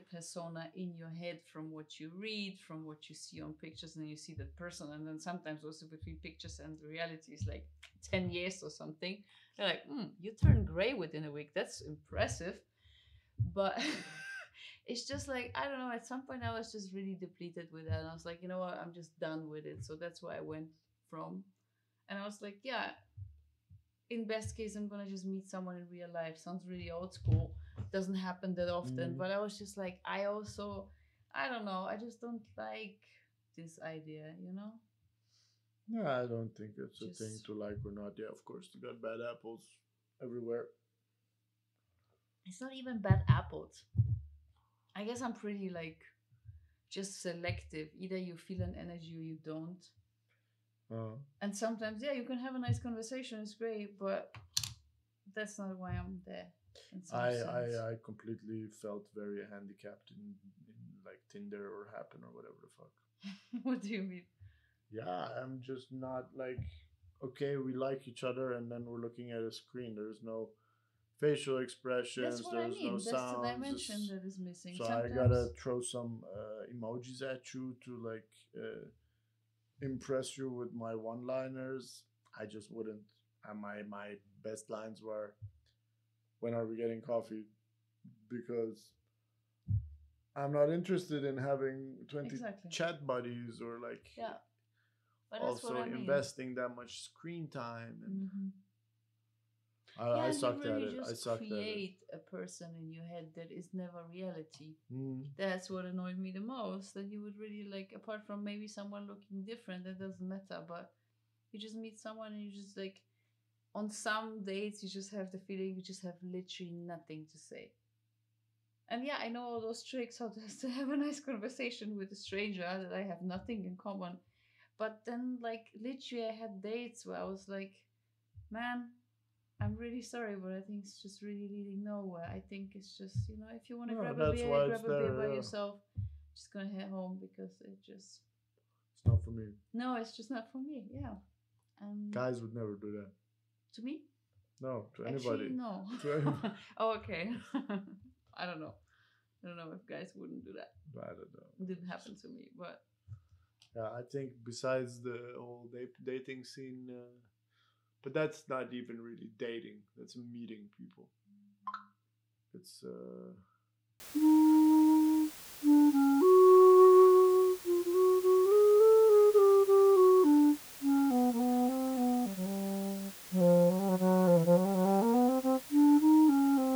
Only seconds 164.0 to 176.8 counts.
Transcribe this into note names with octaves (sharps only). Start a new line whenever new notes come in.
D4
D#4
D4
C#4
F#4
F4
F4
F#4
F#4
G4
G#4
A4
G#4
G#4
G4
G4
F#4
D4
C#4
B3
A#3
B3
C4
B3
G3
F#3
G3
F#3
F3
F#3
G3
F#3
F#3
F3
E3
F3
F#3
G3
F#3
G3
A#3
B3
C4
C4
D4
D#4
C#4
C4